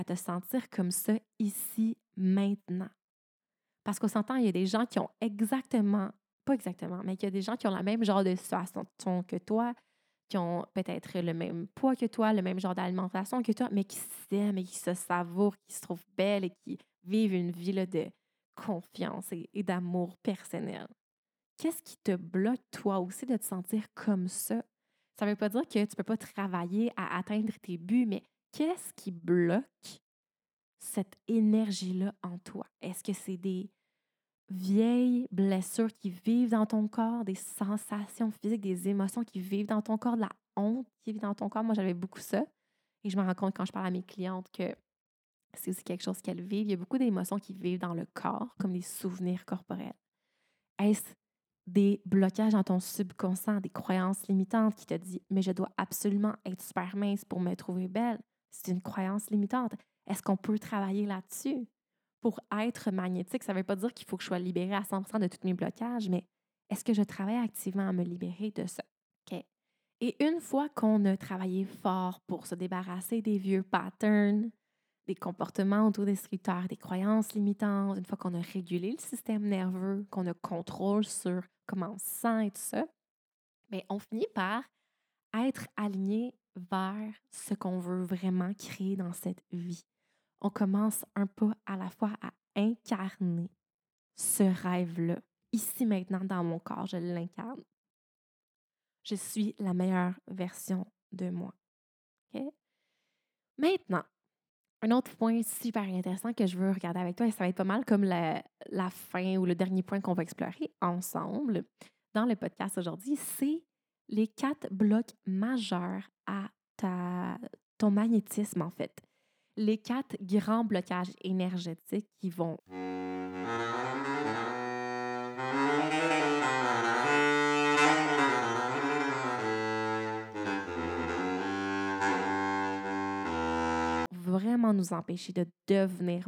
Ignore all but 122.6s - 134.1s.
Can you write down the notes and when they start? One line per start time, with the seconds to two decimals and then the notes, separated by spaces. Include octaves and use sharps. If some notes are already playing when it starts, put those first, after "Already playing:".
122.69 F#2
123.31 F#2
123.45 A#2
123.58 A#2
123.72 B2
123.83 C3
123.93 C#3
124.03 C#3
124.14 D3
124.24 A2
124.34 A#2
124.44 B2
125.37 C3
125.51 C#3
125.66 D3
125.79 D#3
125.90 D#3
126.00 E3
126.10 D#3
126.20 D3
126.41 C3
126.62 B2
126.72 A#2
126.83 A#2
126.93 B2
127.03 D3
127.77 D3
127.86 D#3
127.96 D#3
128.06 D3
128.17 C#3
128.28 B2
128.41 A#2
128.54 B2
128.69 C3
128.74 D3
128.79 C#3
128.89 D3
128.99 C#3
129.10 C3
129.24 B2
129.38 A2
130.34 G#2
130.45 G2
130.66 F2
130.76 E2
130.86 F2
130.96 E2
131.07 F2
131.17 F#2
131.38 G2
132.00 G2
132.09 F#2
132.18 G2
132.83 G2
133.24 E2